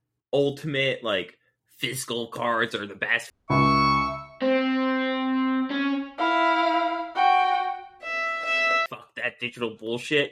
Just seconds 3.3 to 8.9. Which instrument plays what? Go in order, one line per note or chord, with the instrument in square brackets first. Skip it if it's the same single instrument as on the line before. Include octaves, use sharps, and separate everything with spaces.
[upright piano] C#2 [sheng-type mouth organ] E5 [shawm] C#6
[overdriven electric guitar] C4
C#4
[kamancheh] E4 F5
F#4 G5
[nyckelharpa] E5
E5